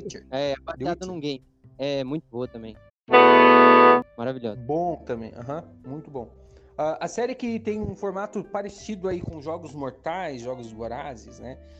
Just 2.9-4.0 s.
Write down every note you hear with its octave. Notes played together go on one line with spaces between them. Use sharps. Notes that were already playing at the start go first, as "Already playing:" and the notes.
E2 B2 A3 B3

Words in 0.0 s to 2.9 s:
The Witcher. É, baseado num game. É muito boa também.